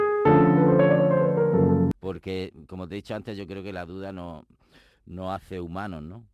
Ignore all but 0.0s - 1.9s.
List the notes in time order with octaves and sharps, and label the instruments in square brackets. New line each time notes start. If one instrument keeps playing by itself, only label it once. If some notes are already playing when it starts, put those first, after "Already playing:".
Already playing: [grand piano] G#4
D3 F3 A3 C#4 A4
B4
C5
C#5
D5
C#5
C5
B4
A#4
F#2 C#3 F3 A#3 A4
A4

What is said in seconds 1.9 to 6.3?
porque como te he dicho antes, yo creo que la duda no, no hace humanos, ¿no?